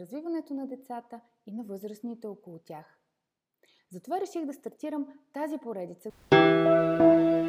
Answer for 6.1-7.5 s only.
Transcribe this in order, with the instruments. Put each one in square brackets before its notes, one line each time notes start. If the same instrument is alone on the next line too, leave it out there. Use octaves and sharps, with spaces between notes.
[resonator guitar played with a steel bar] E3 [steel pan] G4
[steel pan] E5
E4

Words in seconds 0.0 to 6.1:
развиването на децата и на възрастните около тях. Затова реших да стартирам тази поредица